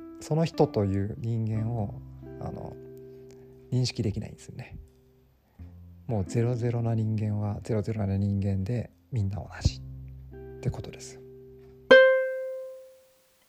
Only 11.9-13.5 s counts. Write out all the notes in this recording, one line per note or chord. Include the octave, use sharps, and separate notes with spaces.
C5